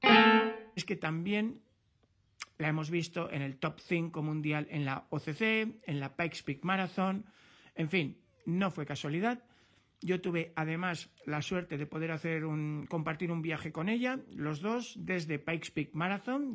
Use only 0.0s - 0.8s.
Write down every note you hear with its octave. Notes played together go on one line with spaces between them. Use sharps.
A3 A#3 C4 G#4 A4